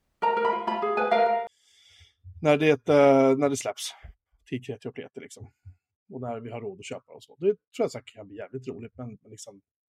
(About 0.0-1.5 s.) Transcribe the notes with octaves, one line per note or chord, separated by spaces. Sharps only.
A#4 A#5
A#4
B5
F4
F4 B5
G#4
B4 G#5
A#4 F5
A#4